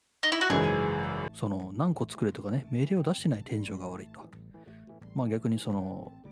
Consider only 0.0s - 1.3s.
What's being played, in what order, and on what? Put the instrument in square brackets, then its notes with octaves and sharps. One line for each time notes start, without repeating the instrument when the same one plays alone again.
[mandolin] D#4
E4
F#4
[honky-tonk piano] G#1 F#2 C#3 E3 G#3 [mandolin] G#4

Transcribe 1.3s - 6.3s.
その、何個作れ？とかね、命令を出してない店長が悪いと。まあ逆にその、